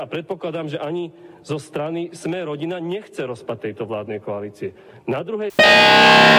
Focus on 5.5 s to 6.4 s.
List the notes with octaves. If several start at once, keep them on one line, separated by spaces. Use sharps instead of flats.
G4 D#5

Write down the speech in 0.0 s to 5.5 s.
a predpokladám, že ani zo strany Sme rodina nechce rozpad tejto vládnej koalície. Na druhej